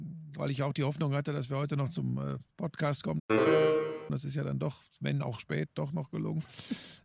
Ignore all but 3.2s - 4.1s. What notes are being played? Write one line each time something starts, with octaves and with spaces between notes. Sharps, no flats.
A2
C3
D#3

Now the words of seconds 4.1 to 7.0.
Das ist ja dann doch, wenn auch spät, doch noch gelungen.